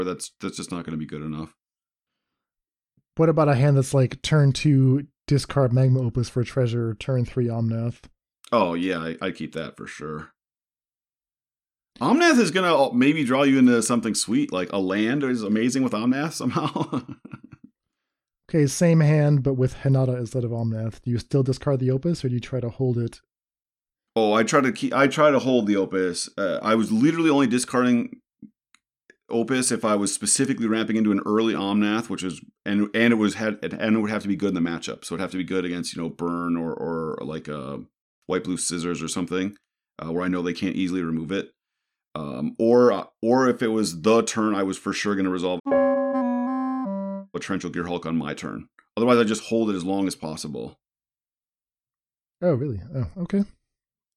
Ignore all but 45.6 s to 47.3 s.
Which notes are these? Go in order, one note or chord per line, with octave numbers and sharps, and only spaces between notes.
C#4
C4 C#5
C4
C4
B3
C4
G3